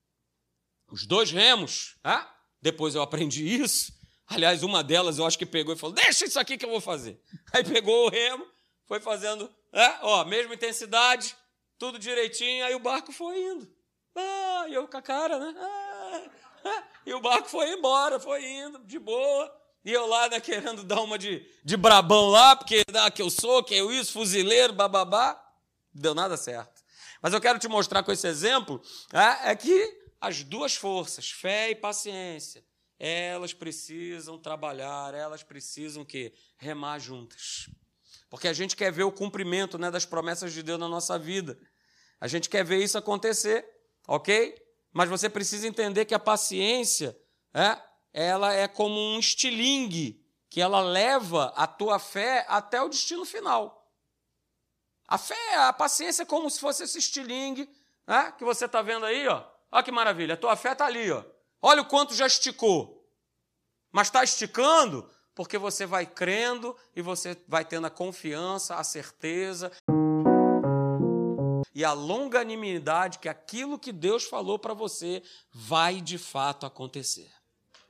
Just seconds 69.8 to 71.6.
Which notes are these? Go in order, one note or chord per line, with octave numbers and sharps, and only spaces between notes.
D#3
F#3 B3 D#4 F#4
C#3
F3 A#3
C#3